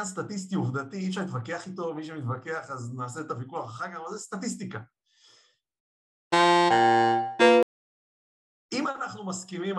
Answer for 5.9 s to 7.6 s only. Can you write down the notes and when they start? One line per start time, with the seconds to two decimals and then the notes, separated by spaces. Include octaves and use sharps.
6.33 F3
6.71 A#2 G5
7.40 A#3 F4 B4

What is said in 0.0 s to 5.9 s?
סטטיסטי עובדתי, אי אפשר להתווכח איתו, מי שמתווכח אז נעשה את הוויכוח אחר כך, אבל זה סטטיסטיקה.